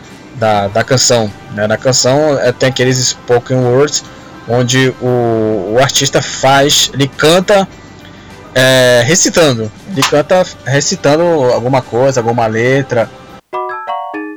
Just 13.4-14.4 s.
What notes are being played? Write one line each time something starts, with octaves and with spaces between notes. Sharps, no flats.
F#4 D#5 F#5 B5 D6
A5 E6 G#6
D5 F5 F#5 A#5 C#6 F#7
D#4 G#4 A6 D#7